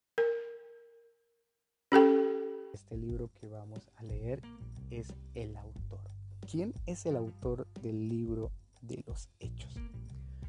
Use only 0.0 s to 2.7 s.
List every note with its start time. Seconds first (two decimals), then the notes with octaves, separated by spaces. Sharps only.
0.18 A#4
1.92 C#4 G4 A4 G5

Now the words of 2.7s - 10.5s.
este libro que vamos a leer es el autor. ¿Quién es el autor del libro de los hechos?